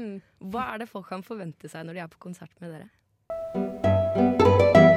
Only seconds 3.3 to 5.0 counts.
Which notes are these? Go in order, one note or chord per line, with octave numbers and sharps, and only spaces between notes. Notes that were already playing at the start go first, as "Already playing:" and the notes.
Already playing: E5
G3 B3
G2 E5
G3 B3
A4
G2 B4
D5
E3 G3 B3 E5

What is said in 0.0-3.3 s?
Hva er det folk kan forvente seg når de er på konsert med dere?